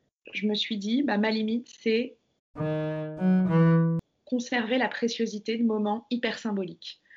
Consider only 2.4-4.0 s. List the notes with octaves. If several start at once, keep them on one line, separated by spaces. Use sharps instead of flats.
D#3
F#3
E3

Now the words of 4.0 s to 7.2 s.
conserver la préciosité de moments hyper symboliques,